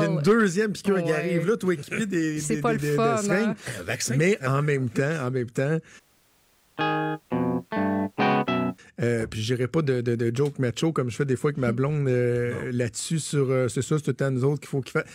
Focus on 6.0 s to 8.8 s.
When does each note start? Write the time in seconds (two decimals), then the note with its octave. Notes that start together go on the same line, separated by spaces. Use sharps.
6.79 D#3 G#4
7.32 F2 B2
7.72 G2 A3
8.19 C#3 G#3 B3 F#4 G5
8.48 F#2 B2 E5